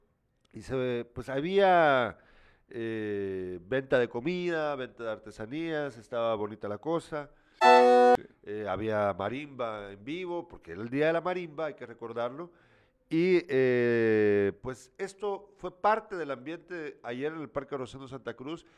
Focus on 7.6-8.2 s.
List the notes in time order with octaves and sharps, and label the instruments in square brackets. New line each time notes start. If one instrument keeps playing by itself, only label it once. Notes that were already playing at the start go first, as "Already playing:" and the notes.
[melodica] B3 F#4 E5 A5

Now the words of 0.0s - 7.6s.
y se, pues había eh, venta de comida, venta de artesanías, estaba bonita la cosa.